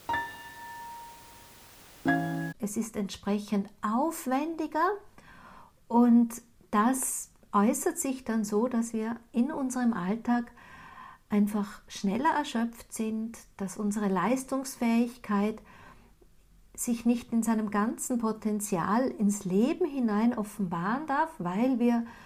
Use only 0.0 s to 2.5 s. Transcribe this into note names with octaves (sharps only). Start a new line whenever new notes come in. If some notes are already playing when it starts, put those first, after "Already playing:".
A#5 A6
E3 C#4 F5 G#6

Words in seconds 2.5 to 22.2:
Es ist entsprechend aufwendiger und das äußert sich dann so, dass wir in unserem Alltag einfach schneller erschöpft sind, dass unsere Leistungsfähigkeit sich nicht in seinem ganzen Potenzial ins Leben hinein offenbaren darf, weil wir